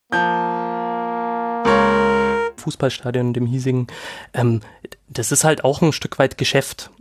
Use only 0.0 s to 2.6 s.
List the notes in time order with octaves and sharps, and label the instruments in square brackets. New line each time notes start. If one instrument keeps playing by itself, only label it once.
[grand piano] F3 G6 [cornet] A#3
[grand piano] C#2 C#5 [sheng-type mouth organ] A#4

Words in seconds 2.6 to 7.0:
Fußballstadion, dem hiesigen, ähm, das ist halt auch ein Stück weit Geschäft.